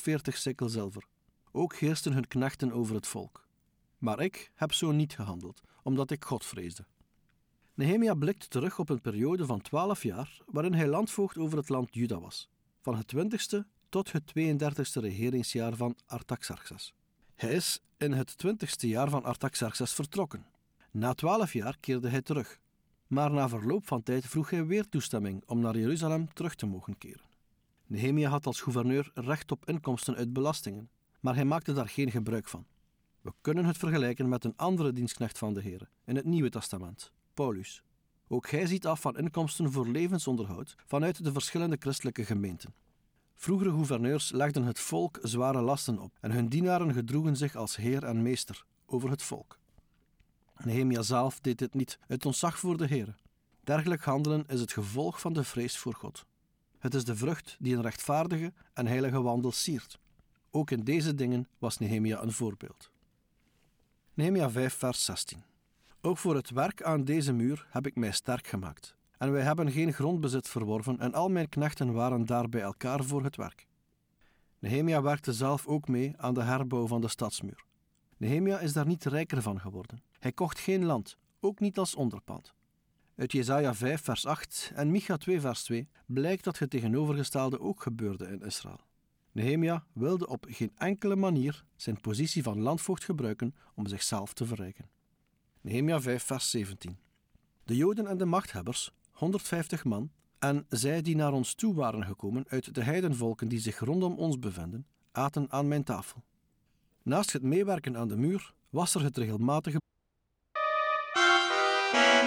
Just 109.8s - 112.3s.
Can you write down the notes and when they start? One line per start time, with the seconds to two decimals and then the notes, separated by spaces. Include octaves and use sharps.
110.55 D5 D#5
111.16 F4 F5 G5 C#6 E6
111.50 G4 B4 D#5
111.93 A#3 B3 C#4 E4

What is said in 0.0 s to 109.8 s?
veertig sikkel zilver. Ook heersten hun knechten over het volk. Maar ik heb zo niet gehandeld, omdat ik God vreesde. Nehemia blikt terug op een periode van twaalf jaar waarin hij landvoogd over het land Juda was, van het twintigste tot het 32e regeringsjaar van Artaxerxes. Hij is in het twintigste jaar van Artaxerxes vertrokken. Na twaalf jaar keerde hij terug, maar na verloop van tijd vroeg hij weer toestemming om naar Jeruzalem terug te mogen keren. Nehemia had als gouverneur recht op inkomsten uit belastingen, maar hij maakte daar geen gebruik van. We kunnen het vergelijken met een andere dienstknecht van de Heer in het Nieuwe Testament, Paulus. Ook hij ziet af van inkomsten voor levensonderhoud vanuit de verschillende christelijke gemeenten. Vroegere gouverneurs legden het volk zware lasten op en hun dienaren gedroegen zich als heer en meester over het volk. Nehemia zelf deed dit niet uit ontzag voor de Heer. Dergelijk handelen is het gevolg van de vrees voor God. Het is de vrucht die een rechtvaardige en heilige wandel siert. Ook in deze dingen was Nehemia een voorbeeld. Nehemia 5, vers 16. Ook voor het werk aan deze muur heb ik mij sterk gemaakt. En wij hebben geen grondbezit verworven en al mijn knechten waren daar bij elkaar voor het werk. Nehemia werkte zelf ook mee aan de herbouw van de stadsmuur. Nehemia is daar niet rijker van geworden. Hij kocht geen land, ook niet als onderpand. Uit Jesaja 5 vers 8 en Micha 2 vers 2 blijkt dat het tegenovergestelde ook gebeurde in Israël. Nehemia wilde op geen enkele manier zijn positie van landvoogd gebruiken om zichzelf te verrijken. Nehemia 5 vers 17 De Joden en de machthebbers, 150 man, en zij die naar ons toe waren gekomen uit de heidenvolken die zich rondom ons bevinden, aten aan mijn tafel. Naast het meewerken aan de muur was er het regelmatige